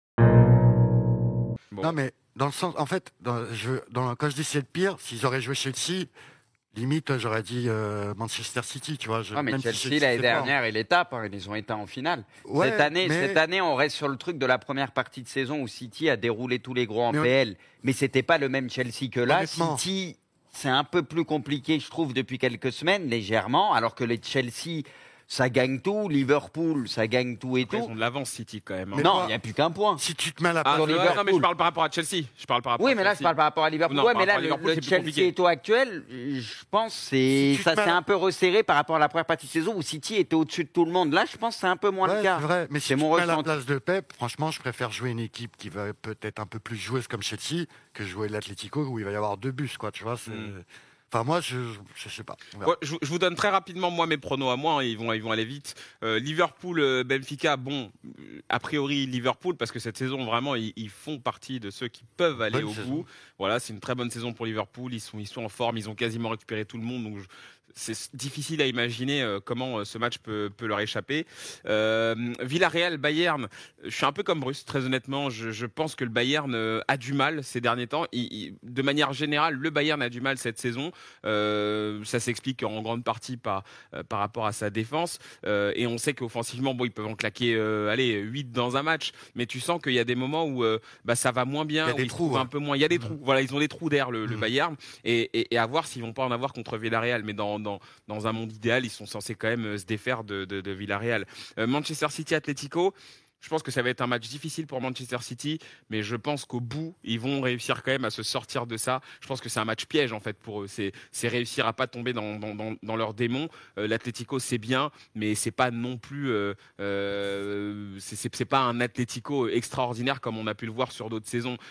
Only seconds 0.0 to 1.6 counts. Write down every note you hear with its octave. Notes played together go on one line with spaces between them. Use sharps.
B1 A#2